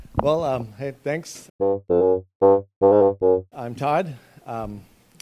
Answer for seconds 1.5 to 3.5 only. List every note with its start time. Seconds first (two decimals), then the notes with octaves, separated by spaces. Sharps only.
1.60 G2
1.89 F2
2.01 F#2
2.42 G2
2.82 G2
2.92 G#2
3.01 G2
3.22 F#2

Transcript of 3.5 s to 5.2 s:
I'm Todd. Um,